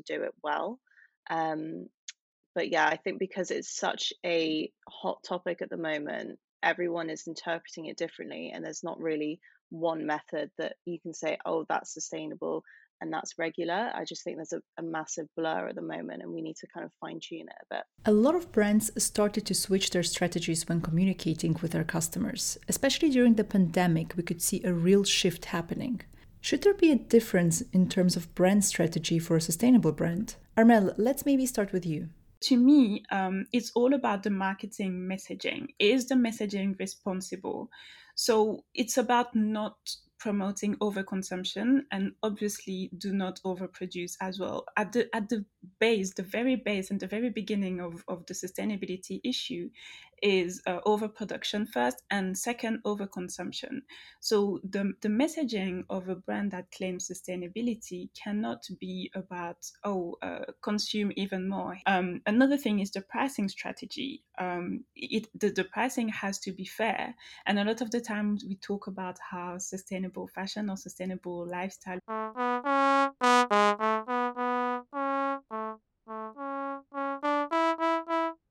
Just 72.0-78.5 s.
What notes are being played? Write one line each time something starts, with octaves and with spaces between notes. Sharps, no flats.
A3
B3
C#4
B3
G#3
A3
B3
B3
C#4
A3
A3
C#4
C#4
D4
E4
E4
E4